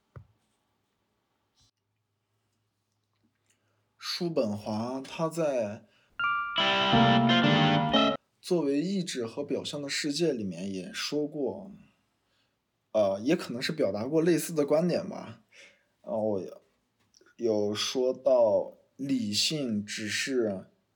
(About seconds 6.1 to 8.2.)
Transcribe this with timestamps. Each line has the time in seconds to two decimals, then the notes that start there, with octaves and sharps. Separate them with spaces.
6.19 D6 F6
6.58 G3 E4
6.93 C3 A3 A#3
7.29 F4 C5
7.44 D3 D#3 G3 G#3 D4
7.94 A3 C#4 D#5 E5